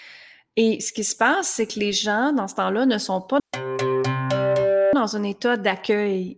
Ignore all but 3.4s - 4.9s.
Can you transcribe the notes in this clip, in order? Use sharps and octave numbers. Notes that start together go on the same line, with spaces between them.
C3
C3
C3
G3
G3